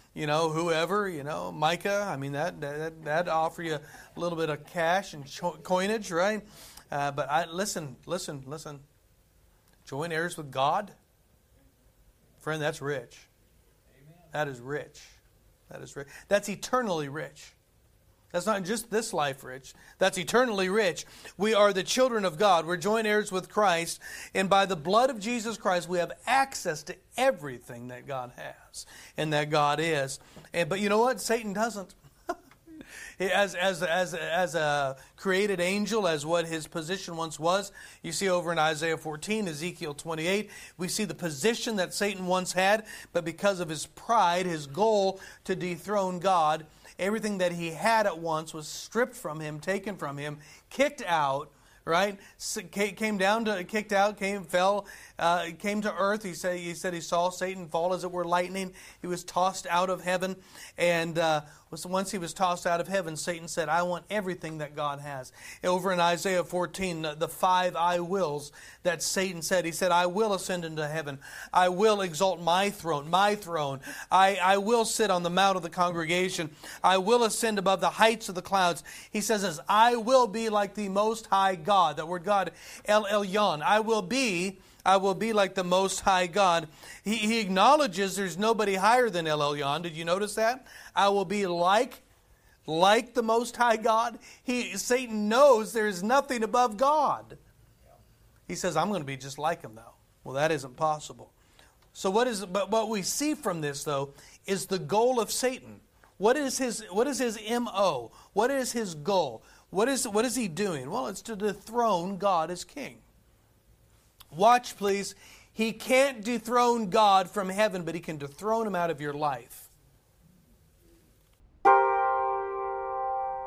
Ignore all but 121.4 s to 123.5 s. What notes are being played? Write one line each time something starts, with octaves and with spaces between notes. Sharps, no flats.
G4 A#4 C5